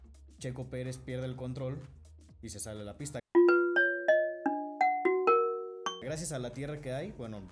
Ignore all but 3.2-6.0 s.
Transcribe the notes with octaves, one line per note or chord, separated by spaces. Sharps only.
F4
B4
C#5
D#5
D4
F#5
F#4
A#4
C#6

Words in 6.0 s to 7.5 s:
Gracias a la tierra que hay, bueno.